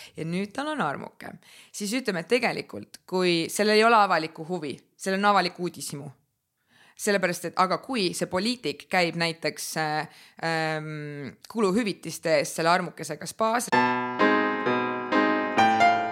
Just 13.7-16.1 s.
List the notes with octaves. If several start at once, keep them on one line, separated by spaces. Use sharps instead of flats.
B2 A5
G#3 C4 D#4
B2
G#3 C4 D#4
A2 G5
F5